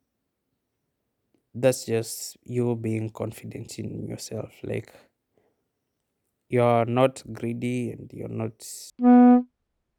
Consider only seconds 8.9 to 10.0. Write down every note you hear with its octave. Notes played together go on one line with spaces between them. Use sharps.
B3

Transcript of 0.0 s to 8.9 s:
That's just you being confident in yourself. Like you're not greedy and you're not